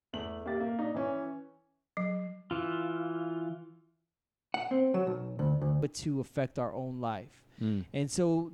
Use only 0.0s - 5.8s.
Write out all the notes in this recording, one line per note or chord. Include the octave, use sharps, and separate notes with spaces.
E2 A3 F#7
A#3 G4 E5 A6
A#3
D4 D#4
E3 C#4
F#3
E3 F4
F#5
C4
F#3
B1
D2
D2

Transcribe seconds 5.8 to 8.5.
it to affect our own life. Mm. And so